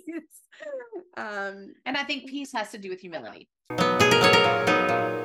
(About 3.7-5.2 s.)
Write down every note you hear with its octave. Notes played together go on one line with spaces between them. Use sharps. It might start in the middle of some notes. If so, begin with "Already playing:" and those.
Already playing: B2 D#4
F#3 B3
B2 G#4
A#4
F#3 B3 C#5
A#4
A#2
F#3 B3 D#4
A#2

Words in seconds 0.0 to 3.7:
peace. Um, and I think peace has to do with humility